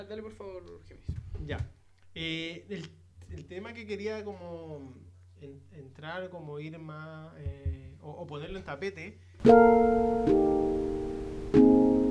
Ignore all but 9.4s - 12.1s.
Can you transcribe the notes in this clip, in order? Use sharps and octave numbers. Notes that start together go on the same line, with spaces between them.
A#3 A4 A#4 F5
D#4 G4
A#3 C4 D#4 G#4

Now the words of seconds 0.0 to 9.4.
da- dale por favor. Ya. Eh, el, el tema que quería como en- entrar, como ir más, eh, o, o ponerlo en tapete,